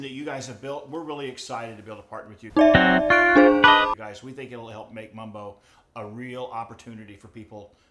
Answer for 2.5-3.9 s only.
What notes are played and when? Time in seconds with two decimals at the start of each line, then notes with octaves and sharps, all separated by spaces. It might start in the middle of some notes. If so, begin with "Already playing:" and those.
2.57 D#4 D5 E5
2.75 F#3 C4 F#4
3.10 F4 C#6 F#6 D7
3.36 D4 G#4 C5
3.64 B4 D#5 A5 B5 D6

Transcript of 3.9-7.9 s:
guys. We think it'll help make Mumbo a real opportunity for people